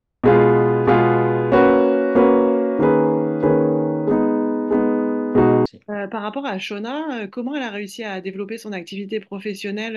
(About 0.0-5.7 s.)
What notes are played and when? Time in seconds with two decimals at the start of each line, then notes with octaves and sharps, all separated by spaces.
0.24 B2 G#3 B3 F4 G#4
0.87 B2 G#3 B3 F4 G#4
1.52 A#3 C#4 F#4 B4
2.15 A#3 C#4 F#4 B4
2.79 D#3 A#3 C#4 G#4 B4
3.43 D#3 A#3 C#4 G#4 B4
4.07 G#3 B3 D#4
4.71 G#3 B3 D#4
5.35 B2 G#3 D#4 F#4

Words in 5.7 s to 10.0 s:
Euh, par rapport à Shona, euh, comment elle a réussi à développer son activité professionnelle,